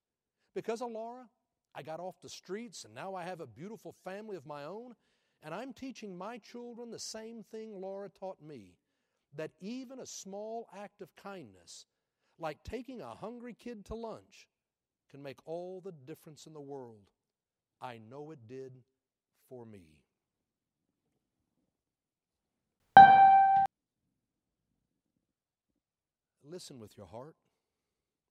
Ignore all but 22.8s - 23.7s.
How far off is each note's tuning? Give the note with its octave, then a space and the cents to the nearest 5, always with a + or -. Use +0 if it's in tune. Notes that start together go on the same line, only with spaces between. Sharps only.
G5 -5